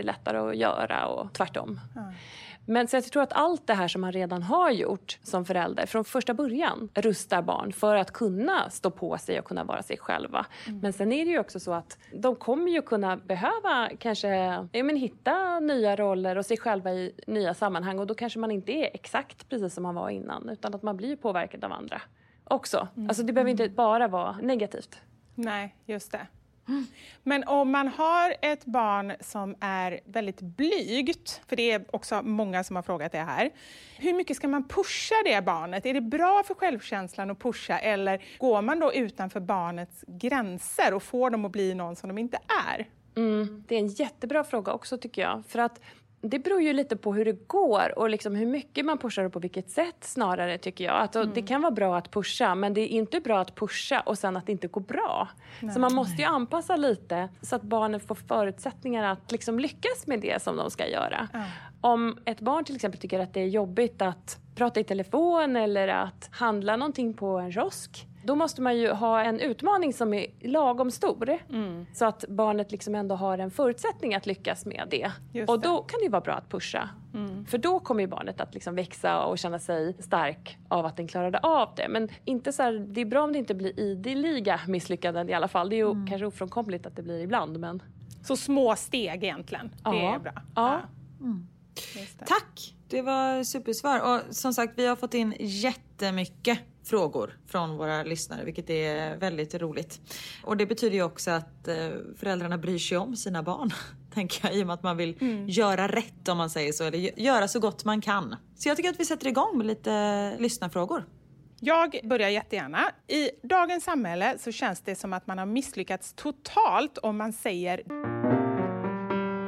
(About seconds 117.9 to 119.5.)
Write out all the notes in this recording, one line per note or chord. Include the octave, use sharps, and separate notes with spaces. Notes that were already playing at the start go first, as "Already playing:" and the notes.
Already playing: D4
A#2
B2
C3 A#3
F#3
G3
G3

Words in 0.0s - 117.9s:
lättare att göra och tvärtom. Ja. Men så jag tror att allt det här som man redan har gjort som förälder från första början rustar barn för att kunna stå på sig och kunna vara sig själva. Mm. Men sen är det ju också så att de kommer ju kunna behöva kanske ja, men hitta nya roller och sig själva i nya sammanhang och då kanske man inte är exakt precis som man var innan utan att man blir påverkad av andra också. Mm. Alltså det behöver inte bara vara negativt. Nej, just det. Men om man har ett barn som är väldigt blygt, för det är också många som har frågat det här. Hur mycket ska man pusha det barnet? Är det bra för självkänslan att pusha eller går man då utanför barnets gränser och får dem att bli någon som de inte är? Mm, det är en jättebra fråga också tycker jag. För att det beror ju lite på hur det går och liksom hur mycket man pushar och på vilket sätt snarare tycker jag. Alltså, mm. Det kan vara bra att pusha men det är inte bra att pusha och sen att det inte går bra. Nej. Så man måste ju anpassa lite så att barnen får förutsättningar att liksom lyckas med det som de ska göra. Mm. Om ett barn till exempel tycker att det är jobbigt att prata i telefon eller att handla någonting på en kiosk då måste man ju ha en utmaning som är lagom stor. Mm. Så att barnet liksom ändå har en förutsättning att lyckas med det. Just och då det. kan det vara bra att pusha. Mm. För då kommer ju barnet att liksom växa och känna sig stark av att den klarade av det. Men inte så här, det är bra om det inte blir ideliga misslyckanden i alla fall. Det är ju mm. kanske ofrånkomligt att det blir ibland. Men... Så små steg egentligen, ja. det är bra. Ja. ja. Mm. Tack! Det var supersvar. Och som sagt, vi har fått in jättemycket frågor från våra lyssnare, vilket är väldigt roligt. Och det betyder ju också att eh, föräldrarna bryr sig om sina barn, tänker jag, i och med att man vill mm. göra rätt om man säger så, eller göra så gott man kan. Så jag tycker att vi sätter igång med lite lyssnarfrågor. Jag börjar jättegärna. I dagens samhälle så känns det som att man har misslyckats totalt om man säger